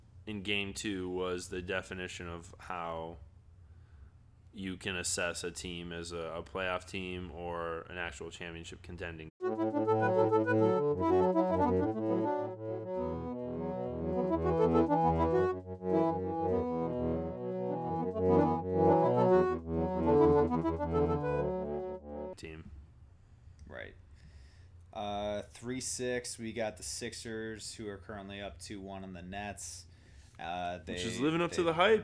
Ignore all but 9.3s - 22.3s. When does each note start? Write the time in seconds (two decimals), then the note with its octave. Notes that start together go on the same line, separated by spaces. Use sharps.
9.43 A2 F#4
9.57 A2 E4
9.72 A2 D4
9.87 A2 A4
10.02 F#3 B4
10.16 A2 A4
10.31 A2 A4
10.46 A2 B4
10.61 F#3 A4
10.76 D3
10.91 F#2
11.00 E4
11.05 F#2 F#4
11.20 F#3 A4
11.35 F#3 E4
11.49 F#2 E4
11.59 D4
11.64 F#2 B3
11.79 A2 D4
11.94 A2 A3
12.08 F#3 B3
12.23 F#3 D4
12.38 A2
12.53 A2
12.67 F#3
12.82 F#3
12.96 E2 B3
13.12 B2
13.26 B2
13.41 E2
13.56 F#3
13.71 B2
13.85 E2
14.00 F#3
14.15 E2 B3
14.29 E2 E4
14.44 E3 F#4
14.59 E2 A4
14.74 E3 A4
14.89 E3 D4
15.03 E2 B3
15.18 E3 E4
15.33 F#2 F#4
15.48 F#2
15.62 F#2
15.77 F#2
15.92 E3 E4
16.06 F#2
16.21 E3
16.36 F#2
16.51 E2 B3
16.66 E2
16.81 B2
16.95 E2
17.10 F#3
17.24 B2
17.40 F#3
17.54 B2
17.69 E3 D4
17.84 F#2 B3
17.98 F#2 B3
18.13 F#2 A3
18.28 E3 B3
18.36 D4
18.43 F#2 B3
18.58 F#2
18.72 E3
18.87 F#3 D4
19.01 B2 E4
19.16 F#3 A4
19.31 E2 F#4
19.46 E2
19.61 E2
19.76 F#3
19.90 E2
20.05 D3 D4
20.20 E2 E4
20.35 E2 D4
20.50 E2 B3
20.64 E2 E4
20.79 E2 D4
20.93 D3 A4
21.08 D3 A4
21.23 D2 B4
21.38 F#3
21.53 D2
21.67 F#3
21.82 D2
21.97 D2
22.11 F#3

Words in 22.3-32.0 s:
team. Right. Uh, three six. We got the Sixers, who are currently up two one on the Nets. Uh, they, Which is living up to the hype.